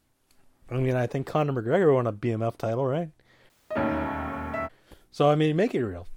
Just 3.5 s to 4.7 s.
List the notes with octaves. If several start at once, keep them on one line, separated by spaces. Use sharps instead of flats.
D#5
E1 D#2 D#3 A3 C#4 C#5
E5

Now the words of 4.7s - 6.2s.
So I mean, make it real.